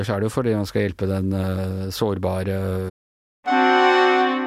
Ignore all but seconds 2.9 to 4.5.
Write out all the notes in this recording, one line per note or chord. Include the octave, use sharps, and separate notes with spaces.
C4 D4 F#4 F#5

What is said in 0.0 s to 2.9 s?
så er det jo fordi man skal hjelpe den sårbare